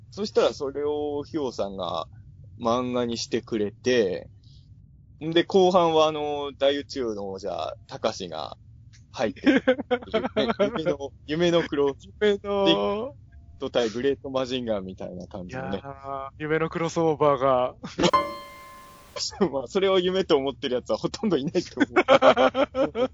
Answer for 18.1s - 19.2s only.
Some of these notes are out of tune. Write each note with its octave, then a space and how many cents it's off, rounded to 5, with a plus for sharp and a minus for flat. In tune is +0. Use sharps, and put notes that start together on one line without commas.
D5 -40 C6 +0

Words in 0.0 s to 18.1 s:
そしたらそれをヒョウさんが漫画にしてくれて、んで、後半はあの、大宇宙の王者、たかしが入ってるってい夢の、夢のクロ夢の、ト対グレートマジンガーみたいな感じのね。ー夢のクロスオーバーが、